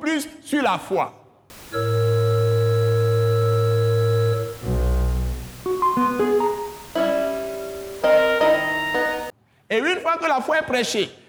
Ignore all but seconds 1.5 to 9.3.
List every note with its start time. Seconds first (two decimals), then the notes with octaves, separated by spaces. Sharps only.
1.73 A2 A#4 C#5 E6
4.62 B1
5.66 F#4
5.82 C6
5.97 B3
6.20 G#4
6.40 A#5
6.95 G3 C#4 E4
8.04 C4 A#4 D#5
8.41 D#3 E4 D#5 A#5
8.94 B3 D#4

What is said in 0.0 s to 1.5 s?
plus sur la foi.